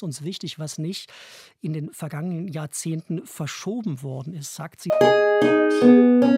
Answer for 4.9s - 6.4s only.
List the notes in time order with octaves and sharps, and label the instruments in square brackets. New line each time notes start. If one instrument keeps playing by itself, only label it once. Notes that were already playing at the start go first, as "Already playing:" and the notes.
Already playing: [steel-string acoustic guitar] D#5
G#4
D#4
B3
C#4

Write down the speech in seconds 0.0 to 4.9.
uns wichtig, was nicht, in den vergangenen Jahrzehnten verschoben worden ist, sagt sie.